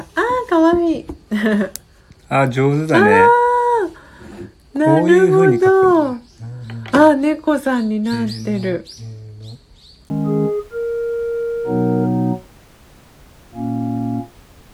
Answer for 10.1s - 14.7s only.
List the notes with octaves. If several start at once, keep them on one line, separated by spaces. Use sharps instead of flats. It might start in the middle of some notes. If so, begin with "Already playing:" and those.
Already playing: D#3 G#3 C#4
G#4
A#4
B2 F#3 B3 D#4
A#2 A#3 C#4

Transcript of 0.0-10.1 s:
あーかわいい。あ上手だね。なるほんどだ。あ猫さんになってる。